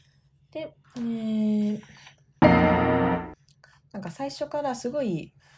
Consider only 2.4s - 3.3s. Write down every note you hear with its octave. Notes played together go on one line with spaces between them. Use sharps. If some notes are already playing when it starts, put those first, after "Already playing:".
B1 F2 A#3 A#4 D#5 C7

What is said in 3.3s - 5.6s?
なんか最初からすごい、